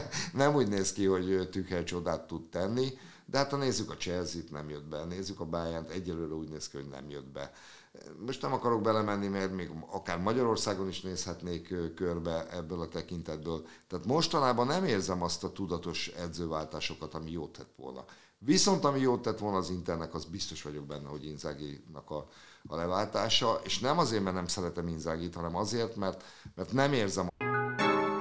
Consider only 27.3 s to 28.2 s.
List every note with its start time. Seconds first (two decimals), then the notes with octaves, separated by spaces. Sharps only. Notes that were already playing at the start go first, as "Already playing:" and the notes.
27.41 B2 G#4
27.54 F#6
27.79 D#3 G3 G#3 C#5 A5 C#6 E6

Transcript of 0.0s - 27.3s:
nem úgy néz ki, hogy Tüchel csodát tud tenni, de hát ha nézzük a Chelsea-t, nem jött be, nézzük a bayern egyelőre úgy néz ki, hogy nem jött be. Most nem akarok belemenni, mert még akár Magyarországon is nézhetnék körbe ebből a tekintetből. Tehát mostanában nem érzem azt a tudatos edzőváltásokat, ami jót tett volna. Viszont ami jót tett volna az Internek, az biztos vagyok benne, hogy Inzáginak a, a leváltása, és nem azért, mert nem szeretem Inzágit, hanem azért, mert, mert nem érzem